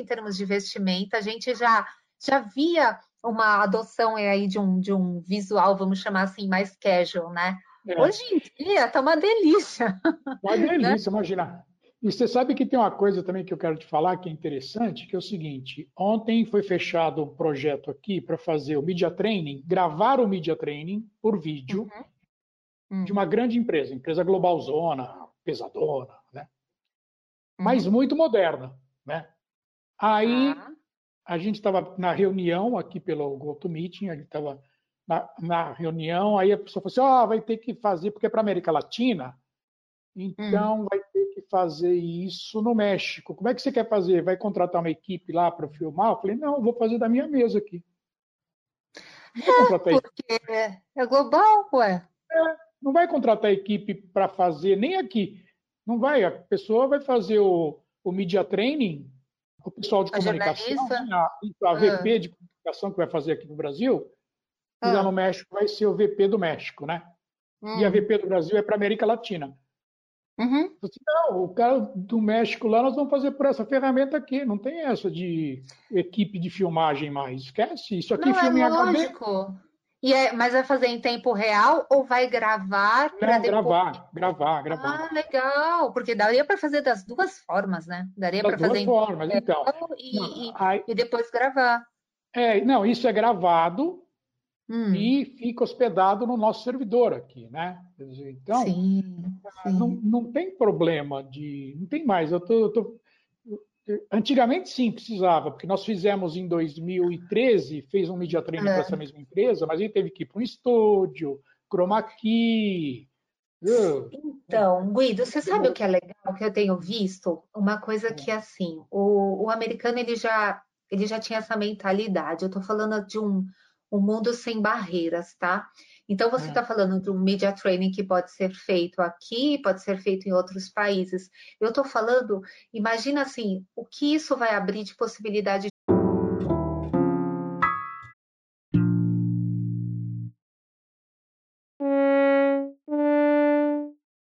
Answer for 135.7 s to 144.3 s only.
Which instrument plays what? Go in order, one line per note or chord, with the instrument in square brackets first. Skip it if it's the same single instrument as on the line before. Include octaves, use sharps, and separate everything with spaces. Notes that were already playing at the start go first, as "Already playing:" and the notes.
[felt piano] F2 A2 F#3 G3 A3
D#1 D#2 E4
C#3 F3 C4
C#6 D#6 E6 G#6 B6
[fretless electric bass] A#2 F3 D4
[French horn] C#4
D4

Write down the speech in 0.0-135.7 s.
em termos de vestimenta, a gente já já via uma adoção aí de um, de um visual, vamos chamar assim, mais casual, né? É. Hoje em dia tá uma delícia. Uma delícia, né? imagina. E você sabe que tem uma coisa também que eu quero te falar que é interessante, que é o seguinte: ontem foi fechado um projeto aqui para fazer o media training, gravar o media training por vídeo uhum. de uma grande empresa, empresa global zona, pesadona, né? mas muito moderna, né? Aí ah. a gente estava na reunião aqui pelo GoToMeeting, a gente estava na, na, reunião, aí a pessoa falou assim, ó, oh, vai ter que fazer, porque é para América Latina, então hum. vai fazer isso no México. Como é que você quer fazer? Vai contratar uma equipe lá para filmar? Eu falei, não, eu vou fazer da minha mesa aqui. É, porque é global, ué. É, não vai contratar equipe para fazer, nem aqui. Não vai, a pessoa vai fazer o, o media training, o pessoal de a comunicação, a, a VP ah. de comunicação que vai fazer aqui no Brasil, e lá ah. no México vai ser o VP do México, né? Hum. E a hum. VP do Brasil é para América Latina. Uhum. Não, o cara do México lá, nós vamos fazer por essa ferramenta aqui. Não tem essa de equipe de filmagem mais. Esquece. Isso aqui não, filme é lógico. E é, mas vai fazer em tempo real ou vai gravar? Não, depois... gravar, gravar, gravar. Ah, legal. Porque daria para fazer das duas formas, né? Daria para fazer duas formas, então. E, não, aí... e depois gravar. É, não, isso é gravado hum. e fica hospedado no nosso servidor aqui, né? Então, sim, sim. Não, não tem problema de. Não tem mais. Eu tô, eu tô, antigamente sim precisava, porque nós fizemos em 2013, fez um media training é. para essa mesma empresa, mas ele teve que ir para um estúdio, chroma key. Então, Guido, você sabe o que é legal que eu tenho visto? Uma coisa que assim, o, o americano ele já ele já tinha essa mentalidade. Eu estou falando de um um mundo sem barreiras, tá? Então, você está é. falando de um media training que pode ser feito aqui, pode ser feito em outros países. Eu estou falando, imagina assim, o que isso vai abrir de possibilidade